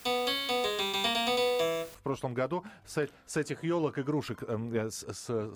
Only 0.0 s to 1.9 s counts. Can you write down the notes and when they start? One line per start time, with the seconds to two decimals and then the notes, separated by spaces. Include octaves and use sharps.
0.06 B3
0.27 C#4
0.49 B3
0.64 G#3
0.79 G3
0.94 G3
1.04 A#3
1.15 A#3
1.27 B3
1.37 B3
1.59 E3